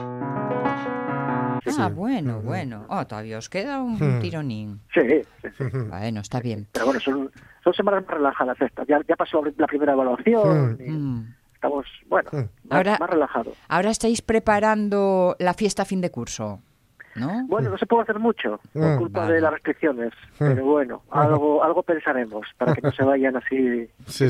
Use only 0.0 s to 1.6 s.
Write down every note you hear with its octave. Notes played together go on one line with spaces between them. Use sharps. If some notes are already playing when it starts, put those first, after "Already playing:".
Already playing: B2
C#3
G#3
B3
C#4
B3
C#3
B2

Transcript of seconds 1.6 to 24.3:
Sí, Ah, bueno, bueno. Oh, todavía os queda un Hmm. tironín. sí, sí, sí. Bueno, está bien. Pero bueno, son, son semanas más relajadas estas. Ya, ya pasó la primera evaluación y Mm. estamos, bueno, más, Ahora- más relajados. Ahora estáis preparando la fiesta a fin de curso, ¿no? Bueno, no se puede hacer mucho por Mm, culpa vale. de las restricciones, pero bueno, algo algo pensaremos para que no se vayan así Sí,